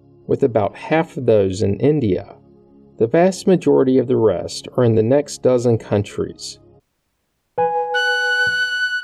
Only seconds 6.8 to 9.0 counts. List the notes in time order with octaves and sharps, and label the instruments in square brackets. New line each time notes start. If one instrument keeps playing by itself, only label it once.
[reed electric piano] B4 G#5
[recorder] F#6